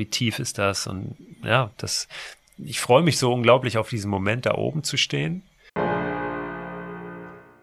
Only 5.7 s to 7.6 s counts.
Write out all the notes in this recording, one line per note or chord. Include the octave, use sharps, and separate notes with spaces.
A#1 C#3 A3 D4 C5 G#5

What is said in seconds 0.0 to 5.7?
Wie tief ist das? Und ja, das, ich freue mich so unglaublich auf diesen Moment, da oben zu stehen